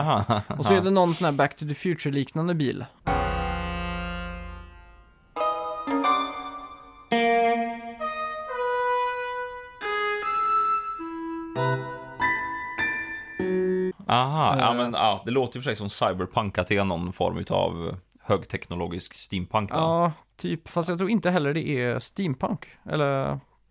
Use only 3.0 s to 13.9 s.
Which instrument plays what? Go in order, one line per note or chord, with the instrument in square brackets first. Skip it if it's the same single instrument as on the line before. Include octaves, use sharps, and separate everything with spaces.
[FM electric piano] G#1 D#2 [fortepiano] C#3 B3 F#5 [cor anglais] F3 [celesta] G5
[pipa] E3 D#5 [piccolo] D#6
[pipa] A#3 D4 [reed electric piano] C#4
[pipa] G3 F#5 C6 [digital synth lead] D6
[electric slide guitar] A#3
[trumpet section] D#5
B4
[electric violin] G#4
E6
[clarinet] E4
[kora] C3 [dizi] B4 [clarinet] A#5
[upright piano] B5 A6 B6
A6 D7
F#3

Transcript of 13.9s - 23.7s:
Aha, ja Eh. men ja, det låter ju för sig som cyberpunk, att det är någon form av högteknologisk steampunk då. Ja, typ. Fast jag tror inte heller det är steampunk. Eller